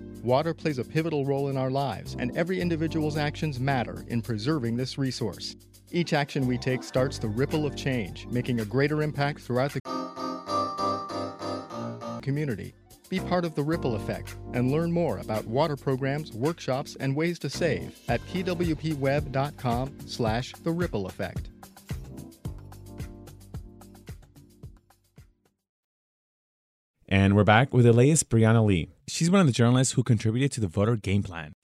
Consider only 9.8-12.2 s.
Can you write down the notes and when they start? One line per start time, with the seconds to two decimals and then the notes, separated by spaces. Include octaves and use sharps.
9.85 C3 F3 D#4
10.16 C3 F3 D#4
10.47 G2 D#3 G3 C4 G4
10.78 G2 D#3 G3 C4 G4
11.09 G2 D#3 C4 F4
11.39 G2 D#3 C4 F4
11.70 A#1 A#2 F3
12.01 A#2 F3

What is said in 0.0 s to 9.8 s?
Water plays a pivotal role in our lives, and every individual's actions matter in preserving this resource. Each action we take starts the ripple of change, making a greater impact throughout the